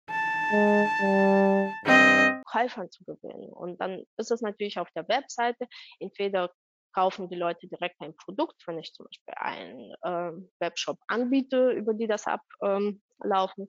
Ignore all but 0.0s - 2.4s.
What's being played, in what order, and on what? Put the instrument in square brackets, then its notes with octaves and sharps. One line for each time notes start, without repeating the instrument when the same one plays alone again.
[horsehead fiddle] A5
[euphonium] G#3
G3
[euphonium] G2 [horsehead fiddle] C4 D#5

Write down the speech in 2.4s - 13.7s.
Käufern zu gewinnen. Und dann ist es natürlich auf der Webseite. Entweder kaufen die Leute direkt ein Produkt, wenn ich zum Beispiel einen äh, Webshop anbiete, über die das ablaufen ähm,